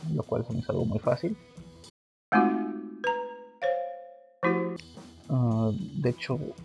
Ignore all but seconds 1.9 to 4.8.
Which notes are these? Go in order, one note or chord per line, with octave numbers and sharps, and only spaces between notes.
G#3 A3 C4 D#4 F4 F#4
B4 A#5
C5 C#5 F5
F3 A3 E4 F#4 G4 C5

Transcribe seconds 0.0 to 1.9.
lo cual se me hizo algo muy fácil.